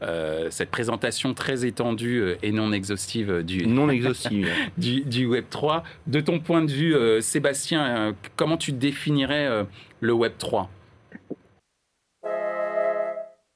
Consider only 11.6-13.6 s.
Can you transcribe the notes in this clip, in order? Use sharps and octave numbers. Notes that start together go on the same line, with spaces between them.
F3 G#3 G#4 C5 D#5 E5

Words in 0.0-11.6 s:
cette présentation très étendue et non exhaustive du, non exhaustive. du, du, Web 3. De ton point de vue, Sébastien, comment tu définirais le Web 3